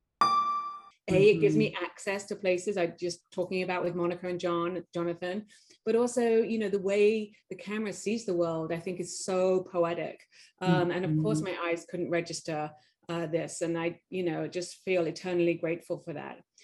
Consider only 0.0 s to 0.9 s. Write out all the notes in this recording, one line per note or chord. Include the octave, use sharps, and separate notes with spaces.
D6